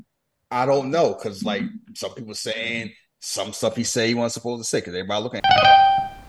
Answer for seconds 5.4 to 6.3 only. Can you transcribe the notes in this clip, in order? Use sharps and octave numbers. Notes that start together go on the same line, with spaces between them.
G5
F#5
D#5
G5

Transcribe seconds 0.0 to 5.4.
I don't know because like some people saying some stuff he say he wasn't supposed to say because everybody looking